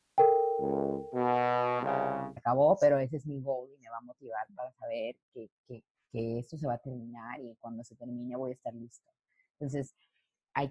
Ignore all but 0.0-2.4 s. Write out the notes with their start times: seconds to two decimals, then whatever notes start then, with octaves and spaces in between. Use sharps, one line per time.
0.18 A4 A#4 G5
0.59 C#2
1.14 B2
1.81 C2 C#3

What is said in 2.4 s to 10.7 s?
acabó, pero ese es mi goal y me va a motivar para saber que, que, que esto se va a terminar y cuando se termine voy a estar listo. Entonces, hay